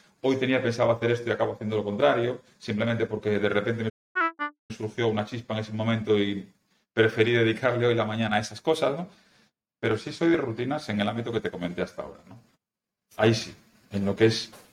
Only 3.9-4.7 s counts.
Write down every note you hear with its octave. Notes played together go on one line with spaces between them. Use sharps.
F#4
E4
D4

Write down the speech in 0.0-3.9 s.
hoy tenía pensado hacer esto y acabo haciendo lo contrario, simplemente porque de repente me